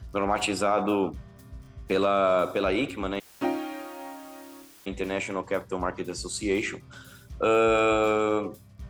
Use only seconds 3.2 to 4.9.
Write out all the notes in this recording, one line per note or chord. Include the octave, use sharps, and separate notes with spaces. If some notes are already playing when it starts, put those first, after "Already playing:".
C#4 D#4 F4 G5